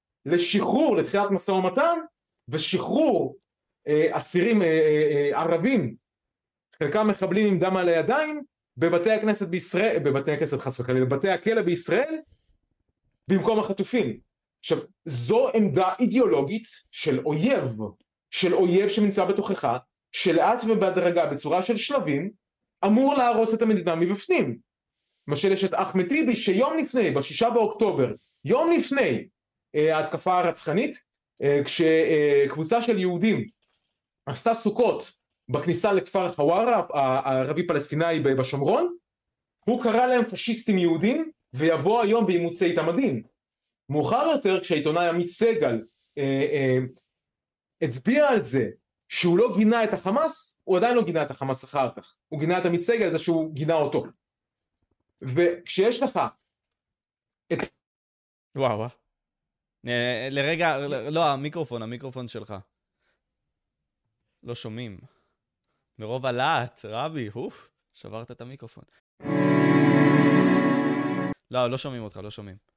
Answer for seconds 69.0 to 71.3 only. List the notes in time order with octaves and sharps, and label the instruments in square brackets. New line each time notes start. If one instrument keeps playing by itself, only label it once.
[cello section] B2 D3 F#3 C#4 E4 F#4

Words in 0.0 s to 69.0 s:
לשחרור, לתחילת משא ומתן, ושחרור אה, אסירים אה, אה, ערבים, חלקם מחבלים עם דם על הידיים, בבתי הכנסת בישראל, בבתי הכנסת חס וחלילה, בבתי הכלא בישראל, במקום החטופים. עכשיו, זו עמדה אידיאולוגית של אויב, של אויב שנמצא בתוכך, שלאט ובהדרגה בצורה של שלבים, אמור להרוס את המדינה מבפנים. למשל יש את אחמד טיבי שיום לפני, בשישה באוקטובר, יום לפני ההתקפה הרצחנית, כשקבוצה של יהודים עשתה סוכות בכניסה לכפר חווארה הערבי פלסטיני בשומרון, הוא קרא להם פשיסטים יהודים ויבוא היום וימוצא איתם הדין. מאוחר יותר כשהעיתונאי עמית סגל אה, אה, הצביע על זה שהוא לא גינה את החמאס, הוא עדיין לא גינה את החמאס אחר כך, הוא גינה את עמית סגל זה שהוא גינה אותו. וכשיש לך את... וואו. אה, לרגע, לא, המיקרופון, המיקרופון שלך. לא שומעים. מרוב הלהט, רבי, אוף, שברת את המיקרופון.